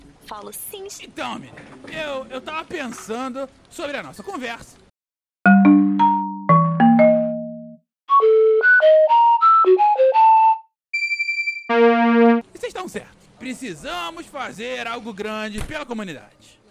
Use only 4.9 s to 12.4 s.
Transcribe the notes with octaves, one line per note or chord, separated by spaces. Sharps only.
G3
D4
A#5
E3
A#3
D#5
C#6
A4
F#6
D#5
A#5
E6
F#4
G#5
C5
A5
D7
A#3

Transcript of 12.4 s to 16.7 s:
E vocês estão certos. Precisamos fazer algo grande pela comunidade.